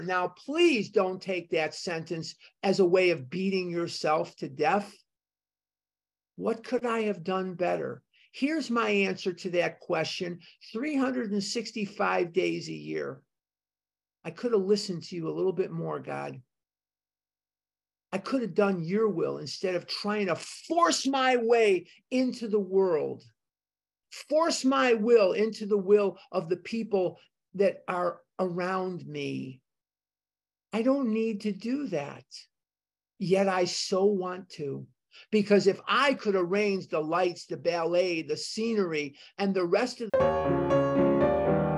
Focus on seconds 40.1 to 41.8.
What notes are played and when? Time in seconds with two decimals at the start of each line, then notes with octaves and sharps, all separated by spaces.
40.14 C5
40.20 D#2 C#5
40.45 C#3 F3
40.70 C#3 C#5
40.95 F3 G#3 C#4
41.21 D#2 D5
41.45 D#3 G3 B3